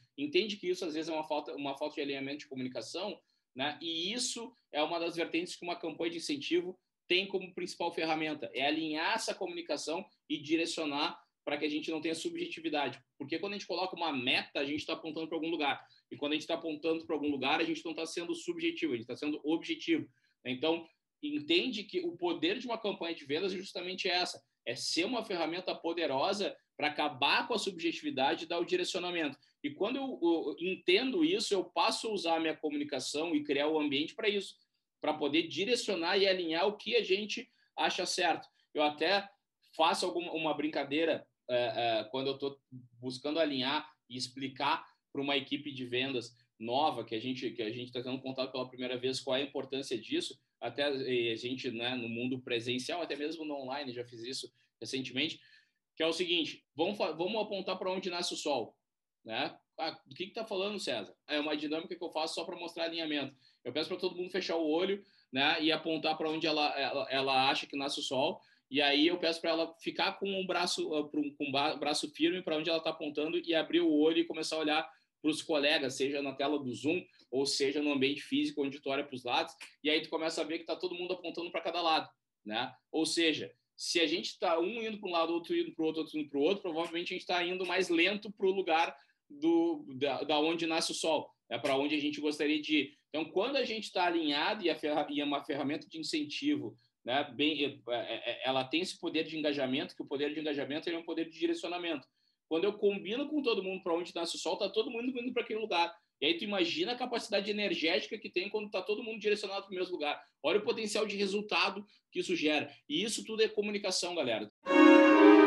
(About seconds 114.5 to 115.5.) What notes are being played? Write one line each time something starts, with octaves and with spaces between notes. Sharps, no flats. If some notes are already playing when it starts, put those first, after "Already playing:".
C#4 D#4 F4 F#4 C#5
D#4 E4 G4 G#4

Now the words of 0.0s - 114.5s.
Entende que isso às vezes é uma falta, uma falta de alinhamento de comunicação, né? E isso é uma das vertentes que uma campanha de incentivo tem como principal ferramenta, é alinhar essa comunicação e direcionar para que a gente não tenha subjetividade. Porque quando a gente coloca uma meta, a gente está apontando para algum lugar. E quando a gente está apontando para algum lugar, a gente não está sendo subjetivo, a gente está sendo objetivo. Então, entende que o poder de uma campanha de vendas é justamente essa é ser uma ferramenta poderosa para acabar com a subjetividade e dar o direcionamento. E quando eu, eu, entendo isso, eu passo a usar a minha comunicação e criar o ambiente para isso, para poder direcionar e alinhar o que a gente acha certo. Eu até faço alguma uma brincadeira é, é, quando eu estou buscando alinhar e explicar para uma equipe de vendas nova que a gente que a gente está tendo contato pela primeira vez qual é a importância disso até a gente, né, no mundo presencial, até mesmo no online, já fiz isso recentemente, que é o seguinte: vamos, vamos apontar para onde nasce o sol, né? Ah, do que está falando, César? É uma dinâmica que eu faço só para mostrar alinhamento. Eu peço para todo mundo fechar o olho, né, e apontar para onde ela, ela, ela acha que nasce o sol. E aí eu peço para ela ficar com o um braço, ah, com um braço firme para onde ela está apontando e abrir o olho e começar a olhar para os colegas, seja na tela do Zoom ou seja no ambiente físico onde tu olha para os lados, e aí tu começa a ver que está todo mundo apontando para cada lado, né? Ou seja, se a gente está um indo para um lado, outro indo para o outro, outro indo para o outro, provavelmente a gente está indo mais lento para o lugar do, da, da, onde nasce o sol, é para onde a gente gostaria de ir. Então, quando a gente está alinhado e, a ferra, e é uma ferramenta de incentivo, né, bem, é, é, é, ela tem esse poder de engajamento, que o poder de engajamento é um poder de direcionamento. Quando eu combino com todo mundo para onde nasce o sol, tá todo mundo indo para aquele lugar. E aí tu imagina a capacidade energética que tem quando está todo mundo direcionado para o mesmo lugar. Olha o potencial de resultado que isso gera. E isso tudo é comunicação, galera.